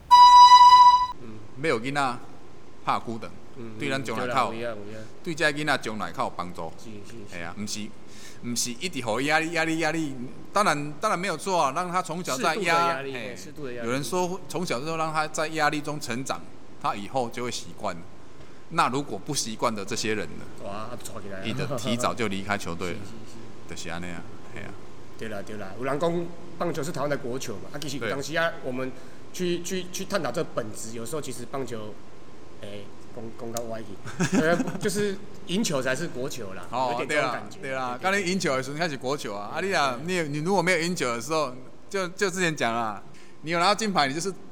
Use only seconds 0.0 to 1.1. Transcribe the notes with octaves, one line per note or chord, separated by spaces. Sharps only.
B5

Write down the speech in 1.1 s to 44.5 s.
嗯。没有囡仔怕孤等，对咱将来靠，对这囡仔将来靠有帮助。是是是。哎呀，不是，不是一直好压力、压力、压力。当然，当然没有错啊，让他从小在压，有人说从小之后让他在压力中成长，他以后就会习惯。那如果不习惯的这些人呢？哇，你的提早就离开球队了，就是安尼啊，系啊。对啦对啦，有人讲棒球是台湾的国球嘛，啊，其实当时啊，我们去去去探讨这本质，有时候其实棒球，诶，公公到歪去，呃，就是赢球才是国球啦，有点这种感觉。对啦，刚才赢球的时候，你开始国球啊，啊，你啊，你你如果没有赢球的时候，就就之前讲啦，你有拿到金牌，你就是